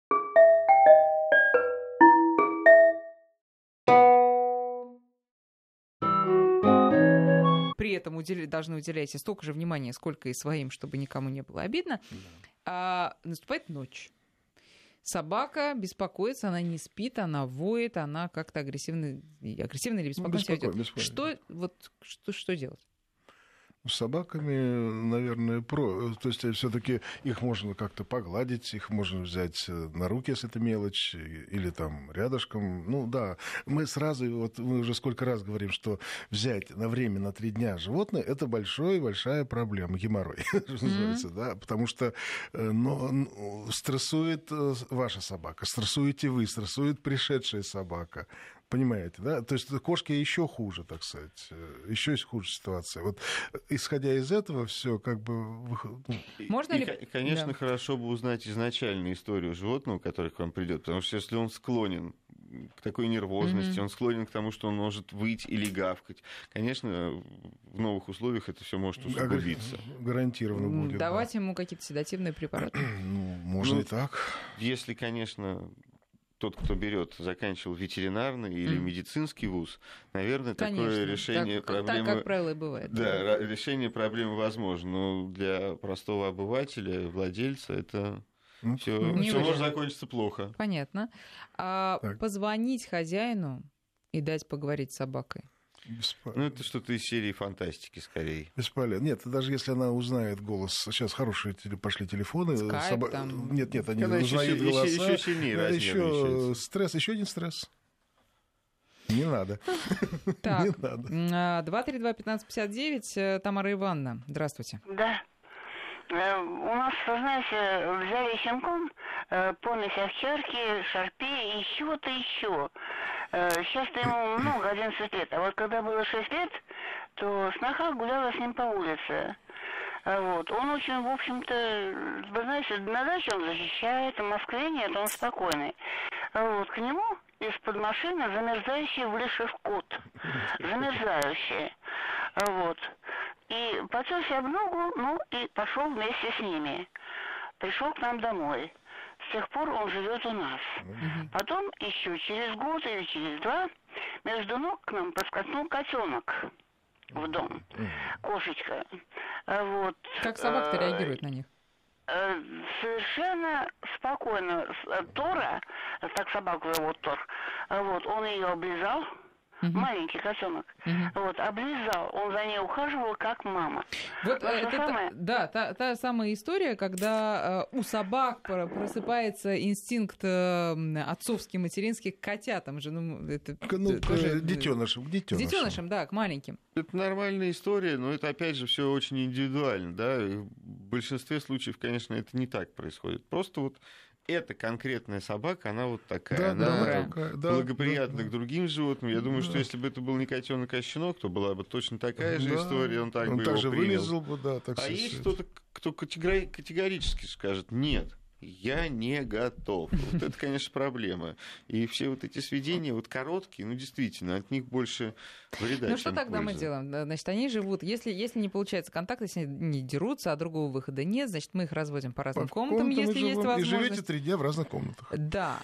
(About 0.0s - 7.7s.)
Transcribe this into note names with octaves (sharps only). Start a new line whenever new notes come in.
G#4
E5
G5
D#5
D5
B4
E4
G#4
E5
B3
E3 G3 E6
F#4
G#3 C4 F#4 D#6
C3 E3 D#4 C#5
C#5
C#6